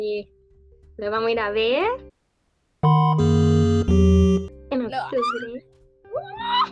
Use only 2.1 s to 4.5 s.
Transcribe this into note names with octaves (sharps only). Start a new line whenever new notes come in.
D#3 F#5 B5 C6
F#2 A#3 G#4
E2 F#3 G4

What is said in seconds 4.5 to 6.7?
en octubre.